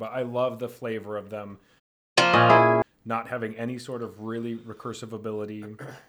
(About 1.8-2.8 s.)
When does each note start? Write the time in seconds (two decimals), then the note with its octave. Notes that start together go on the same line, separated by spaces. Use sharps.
2.17 F3 A#3
2.33 A#2 C#4 D#5
2.49 E4 G#4